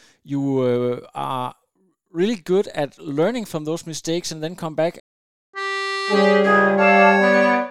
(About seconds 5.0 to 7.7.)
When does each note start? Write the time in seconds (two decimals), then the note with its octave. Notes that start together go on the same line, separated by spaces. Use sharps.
5.56 G4
6.11 G3 C#4 G#4
6.44 C#2 G#4
6.78 A4 C#5 D5 F5 A5
7.20 B3 D5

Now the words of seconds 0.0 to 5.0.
you uh, are really good at learning from those mistakes and then come back.